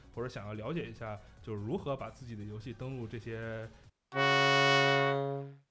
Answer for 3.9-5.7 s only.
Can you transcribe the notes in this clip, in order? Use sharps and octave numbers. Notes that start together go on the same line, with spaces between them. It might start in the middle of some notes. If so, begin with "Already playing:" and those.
C#3 F#4